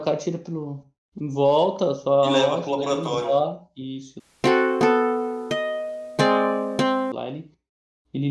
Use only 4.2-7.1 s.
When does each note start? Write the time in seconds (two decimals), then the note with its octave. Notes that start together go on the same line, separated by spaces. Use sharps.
4.44 C4 F#4 A4
4.81 B3 A4
5.51 D#5
6.19 G#3 C4 D5
6.79 C4